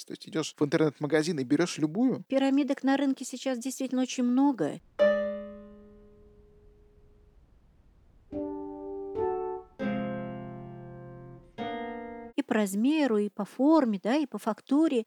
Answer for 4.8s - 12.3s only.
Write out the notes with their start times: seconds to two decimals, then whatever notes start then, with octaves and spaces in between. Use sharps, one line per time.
4.99 G#3 D5
8.33 D4 G4
9.15 F#4 A4
9.79 C3 F3 G#3 C4
11.58 A#3 B3 D4